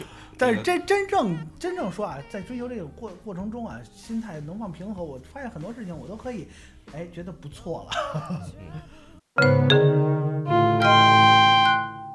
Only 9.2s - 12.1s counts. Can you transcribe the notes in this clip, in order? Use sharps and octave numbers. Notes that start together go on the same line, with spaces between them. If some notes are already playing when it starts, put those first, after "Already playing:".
G#2 C#3 B3 C5
D3 D#3 G#4
A1 A2 F4
D#5 G5 C6 F6
F#6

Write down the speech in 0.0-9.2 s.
但是真真正真正说啊，在追求这个过过程中啊，心态能放平和，我发现很多事情我都可以，哎，觉得不错了。